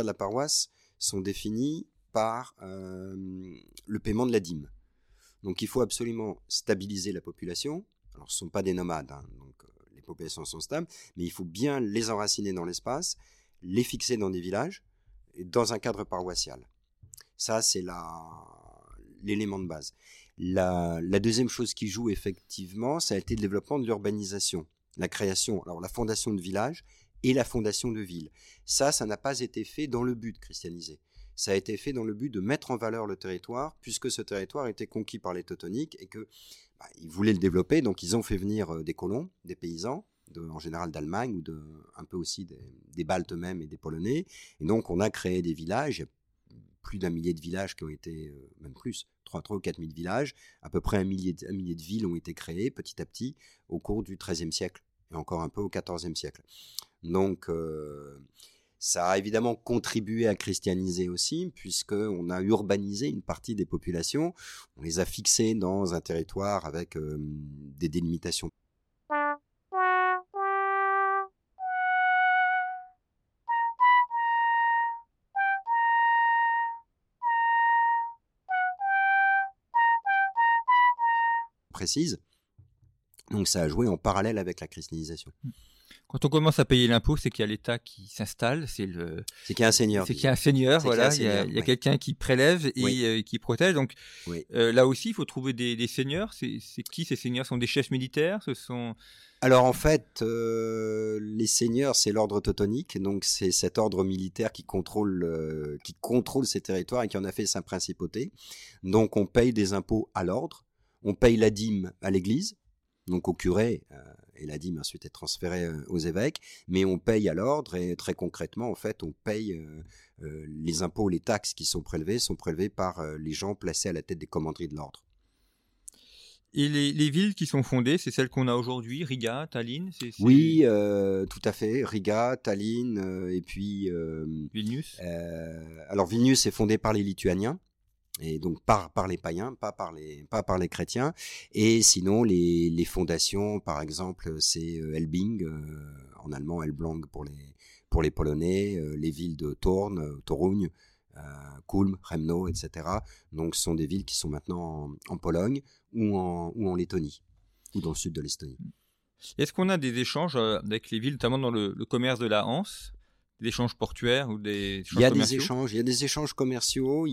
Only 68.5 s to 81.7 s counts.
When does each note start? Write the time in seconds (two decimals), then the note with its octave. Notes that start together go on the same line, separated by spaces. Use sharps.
69.10 D4
69.73 F#4
70.35 G4
71.61 F#5
73.48 A#5
73.80 B5
74.11 A#5
75.36 G5
75.68 A#5
77.24 A#5
78.49 F#5
78.80 G5
79.74 A#5
80.06 G5
80.36 A#5
80.68 B5
80.99 A#5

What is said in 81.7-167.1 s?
précises. Donc ça a joué en parallèle avec la christianisation. Quand on commence à payer l'impôt, c'est qu'il y a l'État qui s'installe, c'est le, c'est qu'il y a un seigneur. c'est qu'il y a un seigneur, voilà, il y a, quelqu'un qui prélève et Oui. euh, qui protège. Donc Oui. euh, là aussi, il faut trouver des, des seigneurs. C'est c'est qui ces seigneurs? Ce sont des chefs militaires? Ce sont Alors en fait, euh, les seigneurs, c'est l'ordre teutonique, donc c'est cet ordre militaire qui contrôle, euh, qui contrôle ces territoires et qui en a fait sa principauté. Donc on paye des impôts à l'ordre, on paye la dîme à l'Église, donc au curé, euh, et la dîme ensuite est transférée euh, aux évêques, mais on paye à l'ordre et très concrètement, en fait, on paye euh, euh, les impôts, les taxes qui sont prélevés sont prélevés par les gens placés à la tête des commanderies de l'ordre. et les, les villes qui sont fondées, c'est celles qu'on a aujourd'hui, Riga, Tallinn, c'est c'est Oui, euh, tout à fait. Riga, Tallinn, euh, et puis euh, Vilnius. Euh, alors Vilnius est fondé par les Lituaniens et donc par par les païens, pas par les pas par les chrétiens. Et sinon les les fondations, par exemple, c'est euh, Elbing euh, en allemand, Elblang pour les pour les Polonais, euh, les villes de Thorn, euh, Toruń, euh, Kulm, Remno, etc. Donc ce sont des villes qui sont maintenant en, en Pologne ou en ou en Lettonie ou dans le sud de l'Estonie. Est-ce qu'on a des échanges euh, avec les villes, notamment dans le, le commerce de la Hanse, échanges portuaires ou des échanges Il y a des échanges, il y a des échanges commerciaux. Il